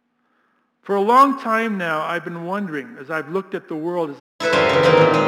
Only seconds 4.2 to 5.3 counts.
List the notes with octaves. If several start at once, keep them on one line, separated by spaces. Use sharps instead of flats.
E4 A4 B4 E5
F#2 G3 C5 D#5 F5
C#3 E3
D#3 E3 A#3 C4 D#4
A#2 D#3
G#3 D#5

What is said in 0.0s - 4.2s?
For a long time now, I've been wondering, as I've looked at the world, as